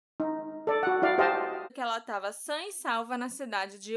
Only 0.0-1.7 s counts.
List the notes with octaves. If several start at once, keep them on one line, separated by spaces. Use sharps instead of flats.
D#4
A4 D5
F#4 F#5
E4 F#4 D5 F5
G4 C5 D#5 F5 G5 A5